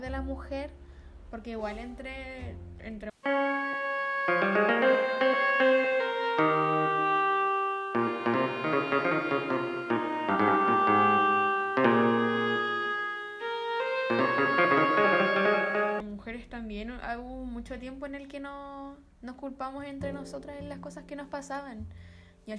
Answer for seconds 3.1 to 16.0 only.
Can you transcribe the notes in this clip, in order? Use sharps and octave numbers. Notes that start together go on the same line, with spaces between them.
C#4 C#5
F3
G3
G#3
A#3
C4 C5
C4 C#5
C4 C5
A#4
D#3 G4
A#2 F4
A#2
C3
D#3
C#3
C#3
F3
D#3
C#3
C3 F4
A#2 D#4
G2 G4
G#2
G2
A#2
G#2
C3
A#2 G#4
A#4
C5
A#2
C3 C#5
C#3
F3
C#3
D#3
G#3
G3
F3
G3
G3
G#3
G3
G#3